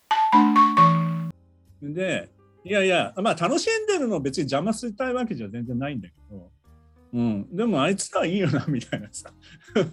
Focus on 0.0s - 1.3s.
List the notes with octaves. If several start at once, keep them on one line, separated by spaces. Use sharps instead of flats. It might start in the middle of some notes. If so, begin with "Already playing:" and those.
A5
A3 D4 B5
C#6
E3 C#6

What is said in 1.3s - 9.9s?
でいやいやまあ楽しんでるの別に邪魔するたいわけじゃ全然ないんだけど、うん、でもあいつらはいいよなみたいなさ。